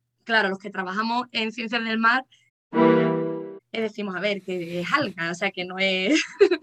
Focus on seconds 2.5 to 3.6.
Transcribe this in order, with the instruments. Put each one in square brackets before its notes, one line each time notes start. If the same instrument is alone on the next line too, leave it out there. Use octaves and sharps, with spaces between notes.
[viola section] E3 G3 A#3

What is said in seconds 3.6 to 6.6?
decimos, a ver, que es alga, o sea, que no es